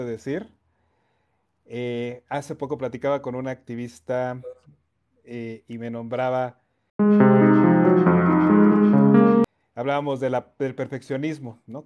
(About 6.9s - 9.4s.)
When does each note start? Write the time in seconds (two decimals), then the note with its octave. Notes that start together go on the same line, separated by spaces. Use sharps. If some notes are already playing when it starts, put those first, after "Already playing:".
6.99 G#3
7.20 C3
7.41 D#4
7.63 F3
7.85 F#3
8.06 F2
8.28 D#4
8.50 G#3
8.72 G#3
8.93 C#3
9.14 A#3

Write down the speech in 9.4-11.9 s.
hablábamos del perfeccionismo, ¿no?